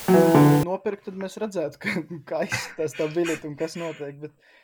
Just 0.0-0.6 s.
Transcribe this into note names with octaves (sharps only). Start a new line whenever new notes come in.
F#3
E3
D3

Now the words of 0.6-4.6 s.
nopirkt, tad mēs redzētu, ka, kā izskatās tā biļete un kas notiek. Bet,